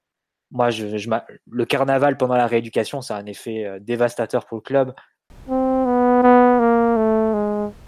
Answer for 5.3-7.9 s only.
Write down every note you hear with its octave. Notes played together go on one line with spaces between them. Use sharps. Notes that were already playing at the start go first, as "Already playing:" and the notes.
C4
B3
B3
A#3
A3
G#3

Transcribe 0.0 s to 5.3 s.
moi, je, le carnaval pendant la rééducation, ça a un effet euh, dévastateur pour le club.